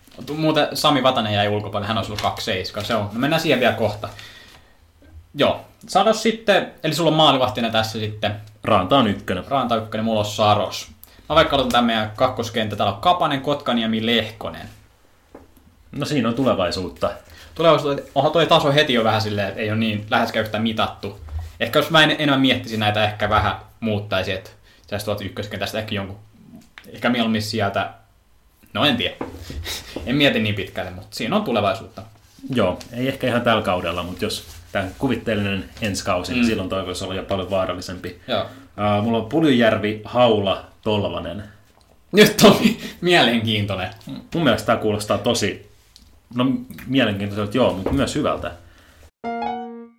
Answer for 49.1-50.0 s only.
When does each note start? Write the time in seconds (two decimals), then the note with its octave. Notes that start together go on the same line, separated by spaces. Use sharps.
49.24 A#3 F5
49.42 G#5
49.46 F#5